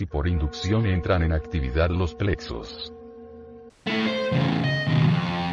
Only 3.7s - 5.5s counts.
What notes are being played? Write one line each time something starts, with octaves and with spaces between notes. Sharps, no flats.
A3 E4
C5
E2 C#3
D#5
D#2 B2
F2